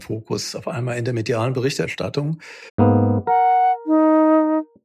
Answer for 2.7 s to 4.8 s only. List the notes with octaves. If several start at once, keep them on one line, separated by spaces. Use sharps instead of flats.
G#2 A#3 B3
A#4 F#5
D#4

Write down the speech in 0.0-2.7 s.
Fokus auf einmal in der medialen Berichterstattung.